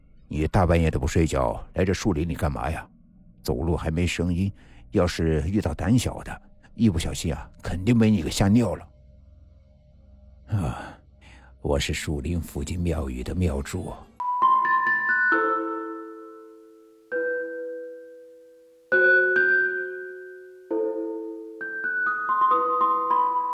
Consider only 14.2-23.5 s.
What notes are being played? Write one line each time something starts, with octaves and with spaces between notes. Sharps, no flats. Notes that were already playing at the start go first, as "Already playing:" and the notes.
Already playing: B5
C6
A6
A6
F#6
E4 A4 C5 E6
E4 B4 G6
F#4 C5 F#6
G6
E4 A4 C5
G6
F#6
D#6
C6
C6
E4 B4 D#6
C6
B5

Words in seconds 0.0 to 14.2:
你大半夜的不睡觉，来这树林里干嘛呀？走路还没声音，要是遇到胆小的，一不小心啊，肯定被你给吓尿了。啊，我是树林附近庙宇的庙祝，